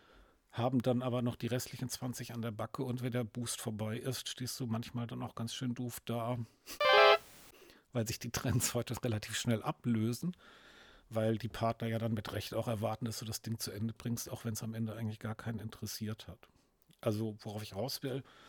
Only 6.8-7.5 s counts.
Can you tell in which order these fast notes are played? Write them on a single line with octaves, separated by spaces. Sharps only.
D5 C5 G5 G#4 E5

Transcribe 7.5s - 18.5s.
weil sich die Trends heute relativ schnell ablösen, weil die Partner ja dann mit Recht auch erwarten, dass du das Ding zu Ende bringst, auch wenn es am Ende eigentlich gar keinen interessiert hat. Also worauf ich raus will,